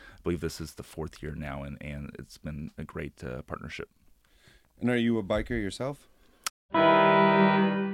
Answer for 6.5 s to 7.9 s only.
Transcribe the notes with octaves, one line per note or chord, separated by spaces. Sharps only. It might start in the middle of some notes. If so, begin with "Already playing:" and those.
D#3 G3 E4 B4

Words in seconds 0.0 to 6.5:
I believe this is the fourth year now, and and it's been a great uh, partnership. And are you a biker yourself?